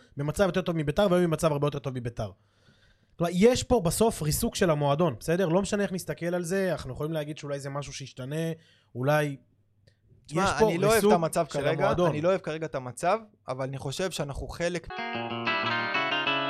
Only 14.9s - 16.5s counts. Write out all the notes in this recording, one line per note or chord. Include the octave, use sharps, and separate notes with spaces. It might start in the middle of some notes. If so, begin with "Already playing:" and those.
Already playing: F#4 G#4
A#3
A#2
A#2
G3 D4 E4
A#2 E4
D#4 F4
G3
C#3 E4 F#4
C#3 D#4 F4
C#3 D4 E4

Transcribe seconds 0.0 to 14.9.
במצב יותר טוב מביתר, והיום היא במצב הרבה יותר טוב מביתר. כלומר, יש פה בסוף ריסוק של המועדון, בסדר? לא משנה איך נסתכל על זה, אנחנו יכולים להגיד שאולי זה משהו שישתנה, אולי... תשמע, יש פה אני לא אוהב את המצב של כרגע, המועדון. אני לא אוהב כרגע את המצב, אבל אני חושב שאנחנו חלק